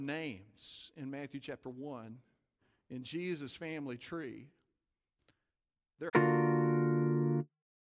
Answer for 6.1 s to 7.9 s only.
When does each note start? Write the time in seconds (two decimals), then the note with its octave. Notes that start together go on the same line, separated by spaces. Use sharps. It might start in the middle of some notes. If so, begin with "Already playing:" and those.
6.15 D3 A#3 F4 F#4 A#4